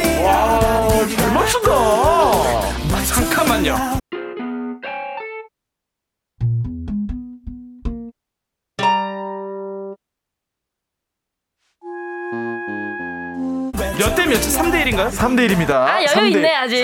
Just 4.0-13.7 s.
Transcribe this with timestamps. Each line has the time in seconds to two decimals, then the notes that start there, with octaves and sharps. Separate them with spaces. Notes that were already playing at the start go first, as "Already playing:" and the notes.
4.13 F4 G#4 A#4 C5
4.37 B3 G#4
4.83 C5 C#5 E5 G5 G#5
5.17 A4 A5
6.41 A#2
6.64 E2
6.88 G#3
7.09 B3
7.47 B3
7.85 A#3
8.79 G3 A#5
11.83 F4 G#5
12.32 A#2
12.67 G#2
12.99 F2
13.36 C4